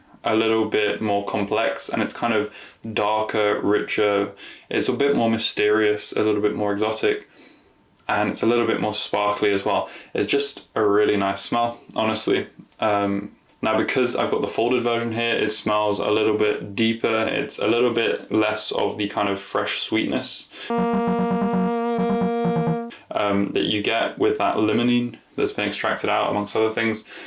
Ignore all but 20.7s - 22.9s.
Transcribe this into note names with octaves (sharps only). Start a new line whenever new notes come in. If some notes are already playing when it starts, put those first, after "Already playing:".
Already playing: A#3
F#3
G3
F#3
F#3
F#3
G3
F#3
F#3 A#3
G3
F#3
F3
E3
E3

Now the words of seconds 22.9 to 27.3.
um, that you get with that limonene that's been extracted out, amongst other things.